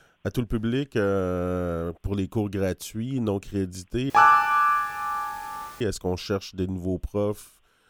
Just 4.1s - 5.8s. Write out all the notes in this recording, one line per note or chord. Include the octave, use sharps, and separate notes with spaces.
G#5 A5 D6 E6 F#6